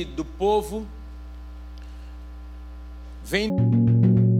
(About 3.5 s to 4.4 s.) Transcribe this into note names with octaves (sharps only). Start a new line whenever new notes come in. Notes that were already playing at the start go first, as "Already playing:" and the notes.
Already playing: F#3 C#4
A#2
A#3
A#2
F#3
A#2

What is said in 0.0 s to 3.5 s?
do povo, vem